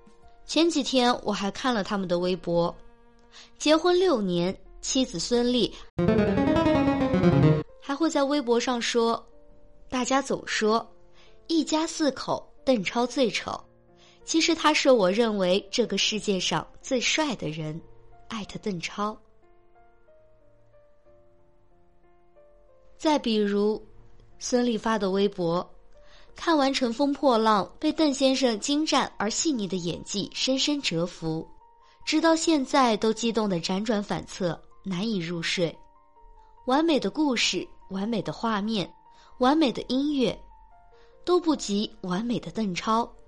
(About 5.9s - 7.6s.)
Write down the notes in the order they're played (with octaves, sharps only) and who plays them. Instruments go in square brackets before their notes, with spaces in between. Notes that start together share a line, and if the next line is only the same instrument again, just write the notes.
[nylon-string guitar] F3
A3
G#3
G3
C#4
D#4
E4
D#4
C#4
C#4
C4
F#3
F3
C#3
D#3